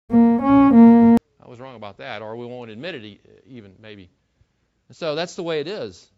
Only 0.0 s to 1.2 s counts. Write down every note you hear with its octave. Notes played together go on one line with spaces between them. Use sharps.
A#3
C#4
A#3